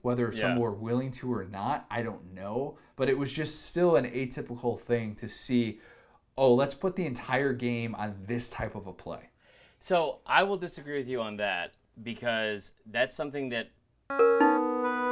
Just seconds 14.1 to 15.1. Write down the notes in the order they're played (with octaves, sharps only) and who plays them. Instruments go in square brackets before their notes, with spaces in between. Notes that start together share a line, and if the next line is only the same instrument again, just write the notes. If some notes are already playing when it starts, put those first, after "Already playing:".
Already playing: [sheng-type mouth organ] C#4
[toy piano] A#4
[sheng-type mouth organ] B3 [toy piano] D#4
[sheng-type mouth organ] B4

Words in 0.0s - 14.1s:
Whether yeah. some were willing to or not, I don't know. But it was just still an atypical thing to see. Oh, let's put the entire game on this type of a play. So I will disagree with you on that because that's something that